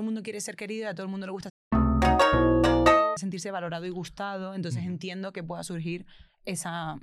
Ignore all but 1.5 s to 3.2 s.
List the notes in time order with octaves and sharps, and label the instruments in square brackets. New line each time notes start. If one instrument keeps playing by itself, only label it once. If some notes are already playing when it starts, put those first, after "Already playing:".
[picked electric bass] C#2 C3 A3 [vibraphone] D#6
[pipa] F#3 D#4
D#4 A#4 C#5
[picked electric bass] B1 B2 [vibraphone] E4 C5
[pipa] G#3 A#3 D5
A3 A4 D#5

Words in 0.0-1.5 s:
mundo quiere ser querido a todo el mundo le gusta